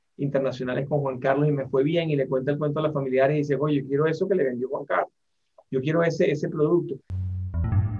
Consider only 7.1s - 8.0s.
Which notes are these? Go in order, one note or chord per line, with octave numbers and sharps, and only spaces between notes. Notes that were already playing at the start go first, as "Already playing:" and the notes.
Already playing: F#2
E2
A2
G2